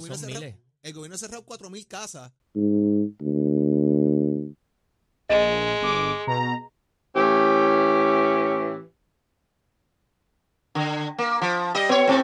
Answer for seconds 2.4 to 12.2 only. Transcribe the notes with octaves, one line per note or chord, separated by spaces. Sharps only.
G#2
D2
A#1 G#3 D#5
G1 D6
B2 A#5
A2 E3 C#4 G4
D3
A#3
F3
G3 D#5
B3 C#5
A2 C4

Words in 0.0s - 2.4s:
gobierno cerrado, el gobierno ha cerrado 4.000 casas.